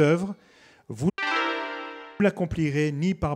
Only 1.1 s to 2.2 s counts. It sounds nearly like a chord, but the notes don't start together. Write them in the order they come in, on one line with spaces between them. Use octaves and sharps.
G4 D4 C5 E4 A#4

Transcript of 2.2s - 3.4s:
l'accomplirez ni par